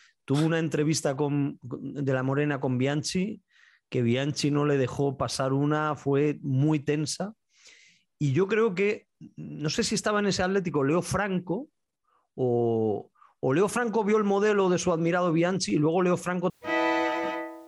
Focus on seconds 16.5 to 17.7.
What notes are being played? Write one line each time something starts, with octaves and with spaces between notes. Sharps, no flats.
E4 B4 D#5 F#5 A5